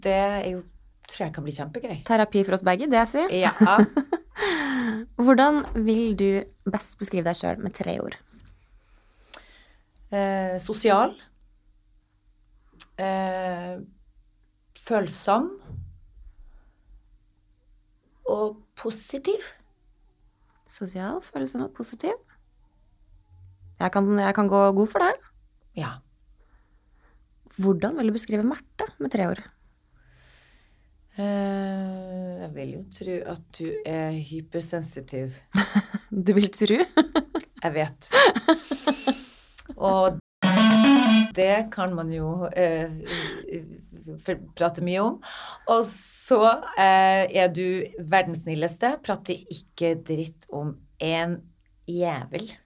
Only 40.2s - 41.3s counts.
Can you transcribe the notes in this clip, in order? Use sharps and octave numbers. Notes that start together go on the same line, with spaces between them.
F#3
A3
A3
C#4
B3
A3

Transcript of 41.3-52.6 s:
det kan man jo eh, prate mye om. Og så eh, er du verdens snilleste. Prater ikke dritt om en jævel.